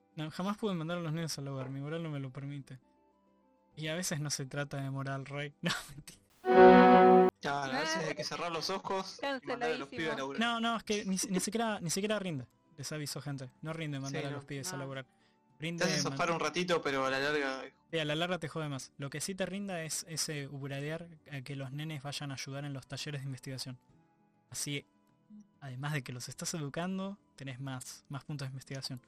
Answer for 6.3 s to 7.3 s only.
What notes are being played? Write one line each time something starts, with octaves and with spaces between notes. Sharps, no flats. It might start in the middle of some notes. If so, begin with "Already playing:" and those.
F#3 B3 F#4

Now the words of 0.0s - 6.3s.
No, jamás pude mandar a los nenes al hogar, mi moral no me lo permite. Y a veces no se trata de moral, Rey. No, mentira.